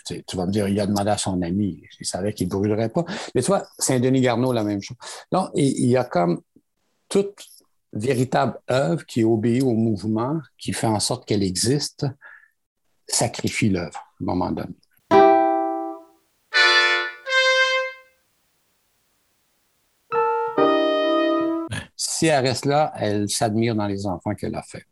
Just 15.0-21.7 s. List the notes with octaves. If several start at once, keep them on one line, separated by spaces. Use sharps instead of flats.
E4 G4
F4 A4 B4 D5
C5
A#4 A5 E6
D4 E4 G4 A#4 D#5
E4